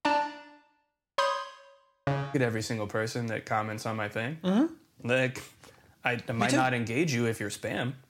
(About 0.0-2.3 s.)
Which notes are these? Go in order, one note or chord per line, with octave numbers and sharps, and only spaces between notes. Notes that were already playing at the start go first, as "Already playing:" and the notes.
D4 D5 A5 A#5
C#5 B5 C6 D#6 G6
C#3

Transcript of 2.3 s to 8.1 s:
at every single person that comments on my thing. Mm-hmm. Like, I, I might not engage you if you're spam,